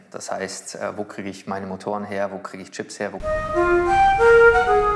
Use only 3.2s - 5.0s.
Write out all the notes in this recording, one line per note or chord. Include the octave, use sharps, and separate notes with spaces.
D#5
F4
G5
A#4
F#5
G#4